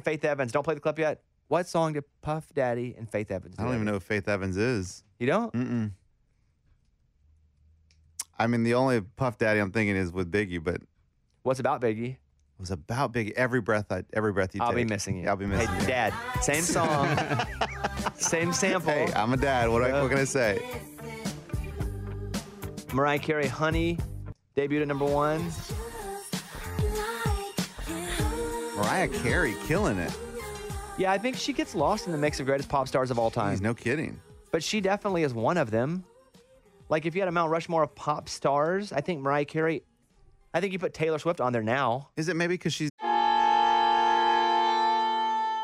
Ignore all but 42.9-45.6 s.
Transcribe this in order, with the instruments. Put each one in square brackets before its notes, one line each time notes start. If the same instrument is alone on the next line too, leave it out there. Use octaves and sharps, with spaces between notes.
[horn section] A#3 F4 G4 [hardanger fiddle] A4 [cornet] G#5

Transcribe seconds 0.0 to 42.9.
Faith Evans. Don't play the clip yet. What song did Puff Daddy and Faith Evans? I don't even know who Faith Evans is. You don't? Mm. I mean, the only Puff Daddy I'm thinking is with Biggie, but What's about Biggie? Was about Biggie. Every breath, I, every breath you took. I'll take. be missing you. I'll be missing hey, you. Dad. Same song. same sample. Hey, I'm a dad. What, I, what can I say? Mariah Carey, Honey, debuted at number one. Mariah Carey killing it. Yeah, I think she gets lost in the mix of greatest pop stars of all time. He's no kidding. but she definitely is one of them. Like if you had a Mount Rushmore of pop stars, I think Mariah Carey. I think you put Taylor Swift on there now. Is it maybe because she's